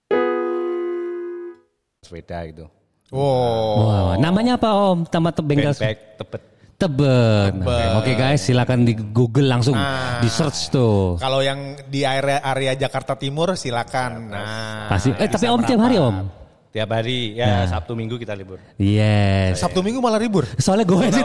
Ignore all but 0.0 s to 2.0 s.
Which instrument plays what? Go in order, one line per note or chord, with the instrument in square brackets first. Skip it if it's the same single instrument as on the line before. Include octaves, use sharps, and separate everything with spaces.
[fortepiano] B3 G#4 [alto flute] F4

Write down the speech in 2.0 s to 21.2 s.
sepeda gitu. Wow. Wow, namanya apa Om? Tamat bengkel Bag tebet. Tebet. Oke guys, silakan di Google langsung Nah. di search tuh. Kalau yang di area area Jakarta Timur silakan. Nah, Pasti. Eh tapi Om tiap hari Om. Tiap hari ya Sabtu Minggu kita libur. Yes. Sabtu Minggu malah libur. Soalnya gue sih